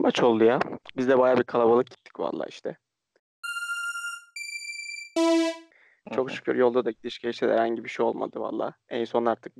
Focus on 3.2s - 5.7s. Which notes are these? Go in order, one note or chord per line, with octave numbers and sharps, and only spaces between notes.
F6
D7
E4